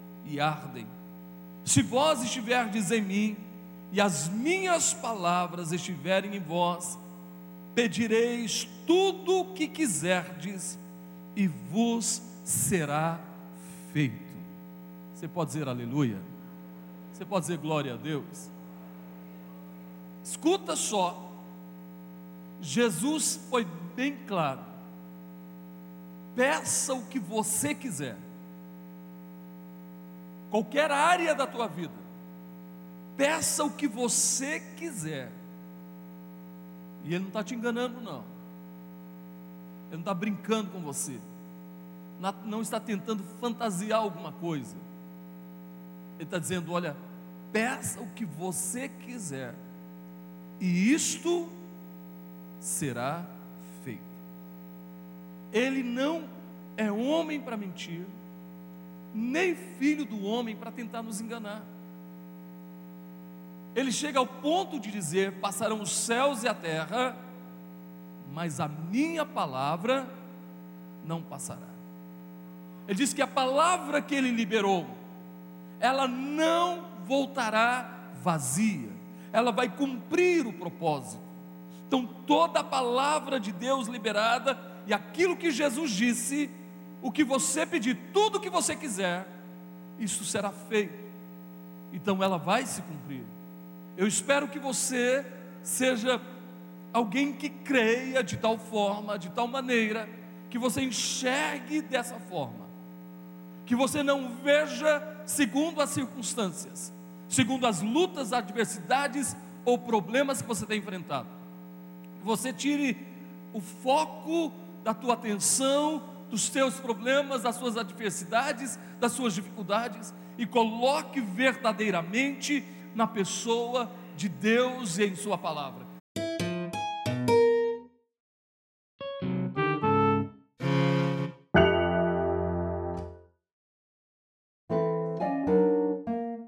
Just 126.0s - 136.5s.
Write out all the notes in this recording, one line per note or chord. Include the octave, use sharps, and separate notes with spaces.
E4
F3
G#5
B2
A#4
C#5
C3 F#3
D3 D#3 G4
C#2 G#2 C#3 A4
C#3 F3
F2 G4 E5 F#6 C#7 F7
E3 C4 A4 B4
C#4 D5 D#5 F5 G#5
F#3 D4 D#4 A#4 B4
A#3